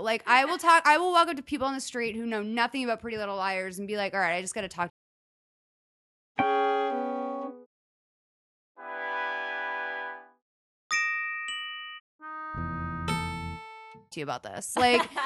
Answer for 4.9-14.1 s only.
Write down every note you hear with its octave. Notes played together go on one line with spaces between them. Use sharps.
C#4 G#4 G5
B3
B3 D4 E4 G4 B4 G#5
D#6 A#6 D7 E7
F#7
D#4
F1 E2
A4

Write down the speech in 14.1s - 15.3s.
to you about this." Like,